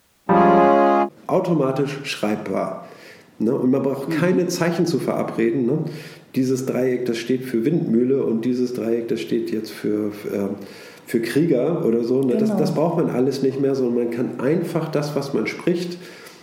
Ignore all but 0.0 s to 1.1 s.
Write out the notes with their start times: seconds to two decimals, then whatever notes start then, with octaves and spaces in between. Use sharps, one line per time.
0.29 F3 G3 G#3 C#4 F4 G#4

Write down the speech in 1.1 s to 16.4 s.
automatisch schreibbar. Ne? Und man braucht mhm. keine Zeichen zu verabreden. Ne? Dieses Dreieck, das steht für Windmühle und dieses Dreieck, das steht jetzt für, für äh, für Krieger oder so. Ne? Genau. Das, das braucht man alles nicht mehr, sondern man kann einfach das, was man spricht,